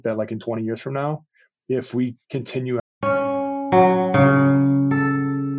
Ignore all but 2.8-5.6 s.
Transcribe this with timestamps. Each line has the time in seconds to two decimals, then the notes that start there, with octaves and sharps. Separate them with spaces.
3.03 C#4
3.72 F#3
4.14 C#3
4.91 A4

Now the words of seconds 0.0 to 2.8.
that like in 20 years from now, if we continue